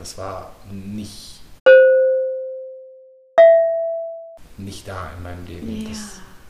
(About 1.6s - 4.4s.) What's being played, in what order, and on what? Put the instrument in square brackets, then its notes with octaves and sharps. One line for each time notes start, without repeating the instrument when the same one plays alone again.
[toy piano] C5
E5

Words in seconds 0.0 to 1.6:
Das war nicht,